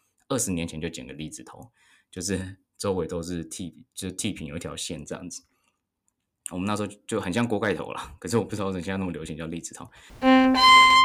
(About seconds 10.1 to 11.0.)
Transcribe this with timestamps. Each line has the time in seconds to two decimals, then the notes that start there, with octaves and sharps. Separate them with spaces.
10.23 C4
10.56 C6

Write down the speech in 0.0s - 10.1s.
二十年前就捡个栗子头，就是周围都是剃，就是剃平有一条线这样子。我们那时候就很像锅盖头啦，可是我不知道为什么现在那么流行叫栗子头。